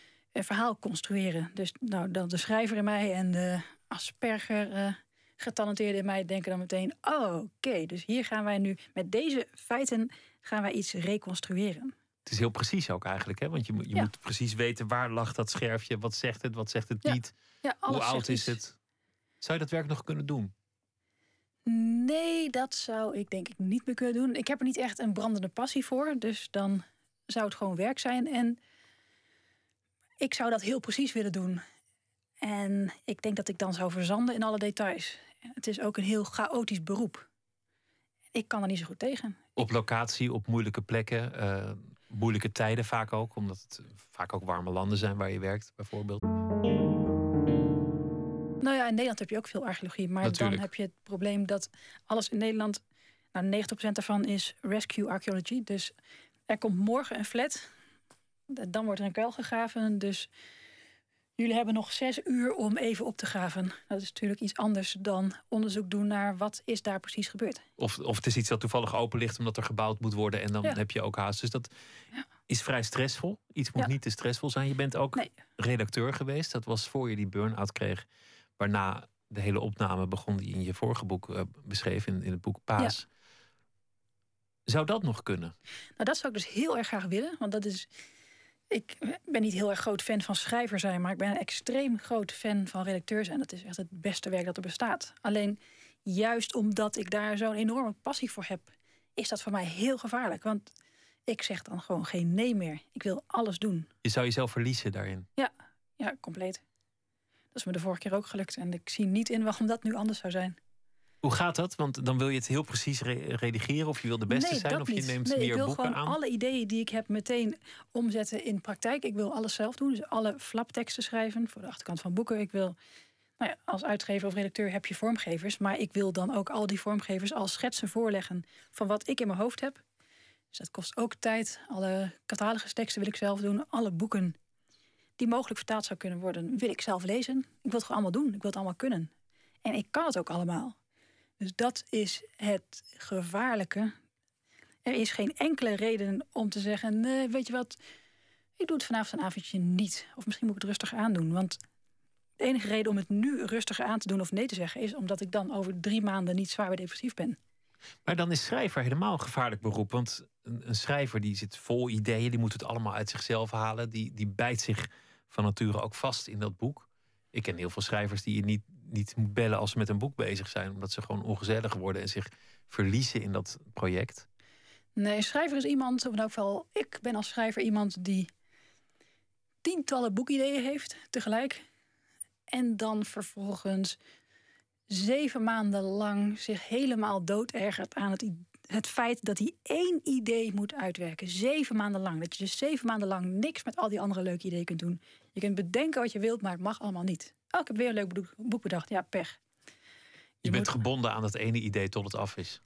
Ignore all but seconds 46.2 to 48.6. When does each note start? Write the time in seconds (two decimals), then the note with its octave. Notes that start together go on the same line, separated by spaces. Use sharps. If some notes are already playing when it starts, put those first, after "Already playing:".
46.22 F#2 A3
46.50 G#3
46.64 D3 G3 A#3
46.78 D#3
47.06 F2 D#3
47.33 D3
47.47 C3 F3 A#3 D4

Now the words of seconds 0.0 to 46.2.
verhaal construeren. Dus nou, dan de schrijver in mij en de asperger uh, getalenteerde in mij denken dan meteen... oh, oké, dus hier gaan wij nu met deze feiten gaan wij iets reconstrueren. Het is heel precies ook eigenlijk, hè? want je, je Ja. moet precies weten waar lag dat scherfje, wat zegt het, wat zegt het Ja, niet, Ja, alles hoe oud is iets. het. Zou je dat werk nog kunnen doen? Nee, dat zou ik denk ik niet meer kunnen doen. Ik heb er niet echt een brandende passie voor. Dus dan zou het gewoon werk zijn. En ik zou dat heel precies willen doen. En ik denk dat ik dan zou verzanden in alle details. Het is ook een heel chaotisch beroep. Ik kan er niet zo goed tegen. Op locatie, op moeilijke plekken, uh, moeilijke tijden vaak ook, omdat het vaak ook warme landen zijn waar je werkt, bijvoorbeeld.